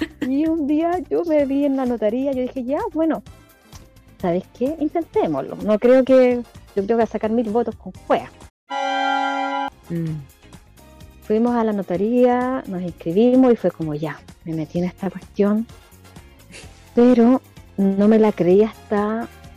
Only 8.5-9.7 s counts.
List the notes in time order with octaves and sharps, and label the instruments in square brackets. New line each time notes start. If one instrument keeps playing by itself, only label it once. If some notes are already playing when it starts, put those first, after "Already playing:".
[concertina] C#4 B5 [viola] F5 G5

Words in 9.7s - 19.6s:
Mm. Fuimos a la notaría, nos inscribimos y fue como ya, me metí en esta cuestión. Pero no me la creí hasta